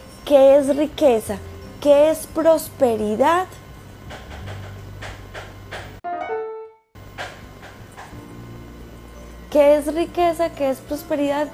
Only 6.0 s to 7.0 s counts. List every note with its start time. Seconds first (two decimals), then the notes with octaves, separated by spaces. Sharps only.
6.04 F4
6.12 D#4
6.21 F#5
6.29 A4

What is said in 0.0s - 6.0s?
¿Qué es riqueza? ¿Qué es prosperidad?